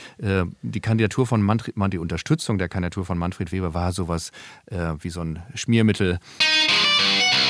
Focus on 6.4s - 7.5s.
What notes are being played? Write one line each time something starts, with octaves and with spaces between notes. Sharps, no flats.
D#4
F3 G#3
D5
G2
F#5
C2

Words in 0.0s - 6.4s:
äh, die Kandidatur von Manfred, die Unterstützung der Kandidatur von Manfred Weber war sowas äh, wie so ein Schmiermittel,